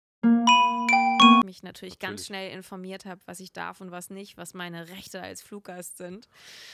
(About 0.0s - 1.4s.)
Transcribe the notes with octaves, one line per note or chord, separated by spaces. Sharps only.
A#3
B5 D#7
G5 D7
A#3 B3 C#6 D#7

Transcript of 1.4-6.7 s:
mich natürlich, ganz Natürlich. schnell informiert habe, was ich darf und was nicht, was meine Rechte als Fluggast sind.